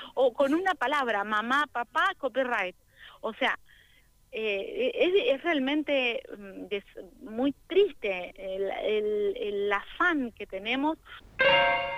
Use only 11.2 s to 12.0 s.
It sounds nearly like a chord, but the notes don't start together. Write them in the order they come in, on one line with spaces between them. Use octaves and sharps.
C5 C#5 A#5 F5